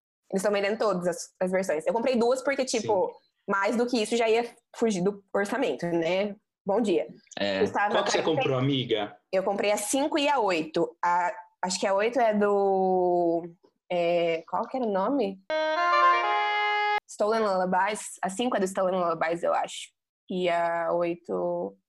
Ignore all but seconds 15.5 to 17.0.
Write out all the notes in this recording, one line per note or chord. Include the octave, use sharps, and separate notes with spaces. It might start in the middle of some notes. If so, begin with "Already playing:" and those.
Already playing: D#4
F4
D5
C5
A#4
G#4